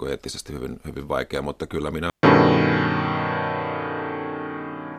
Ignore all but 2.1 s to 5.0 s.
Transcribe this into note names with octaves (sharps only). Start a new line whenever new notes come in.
G2 B2 D#3 C#4 A4 B4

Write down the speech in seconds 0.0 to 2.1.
kuin eettisesti hyvin, hyvin vaikea, mutta kyllä minä